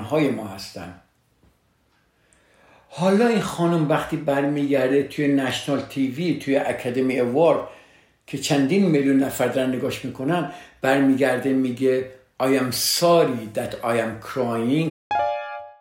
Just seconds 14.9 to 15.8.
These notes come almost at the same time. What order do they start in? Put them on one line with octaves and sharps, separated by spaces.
G#5 F5 D5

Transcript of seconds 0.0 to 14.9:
های ما هستن. حالا این خانم وقتی برمیگرده توی نشنال تیوی توی اکادمی اوارد که چندین میلیون نفر دارن نگاش می‌کنن برمیگرده میگه I am sorry that I am crying.